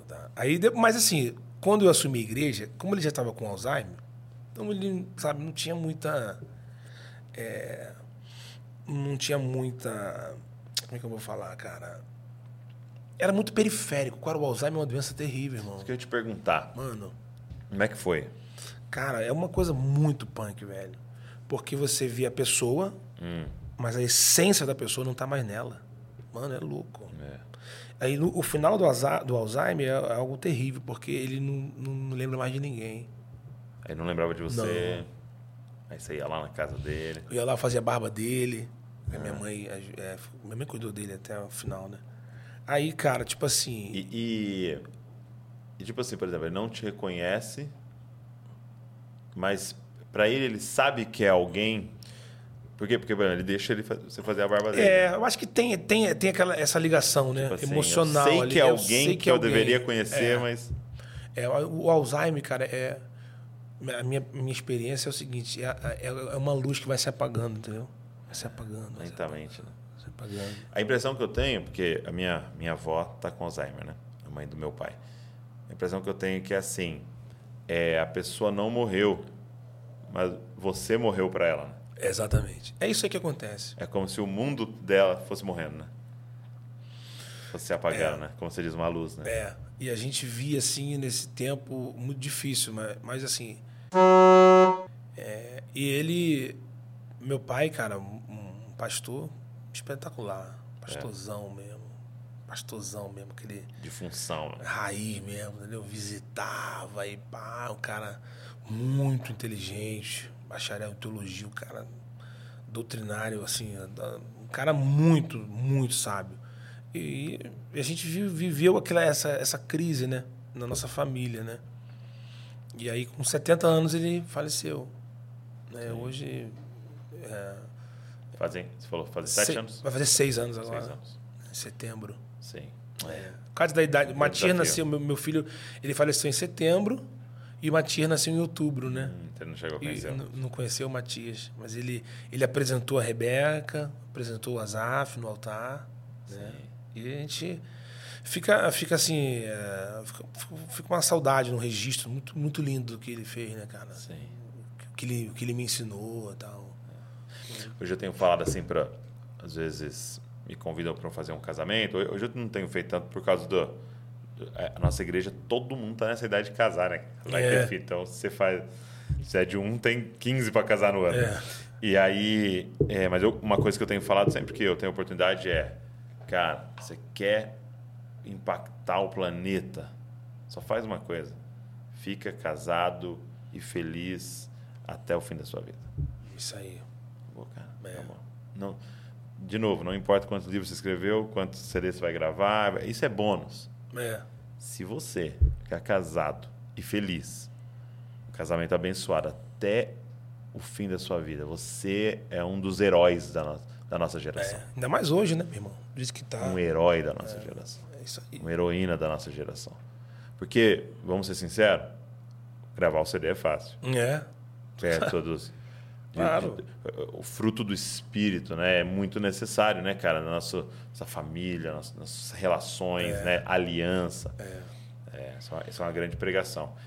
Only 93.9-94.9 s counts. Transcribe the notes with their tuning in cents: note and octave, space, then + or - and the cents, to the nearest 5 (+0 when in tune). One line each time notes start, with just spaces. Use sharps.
F#3 +5